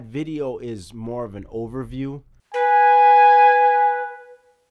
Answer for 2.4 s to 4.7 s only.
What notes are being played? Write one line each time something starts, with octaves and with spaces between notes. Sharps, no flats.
B4 G#5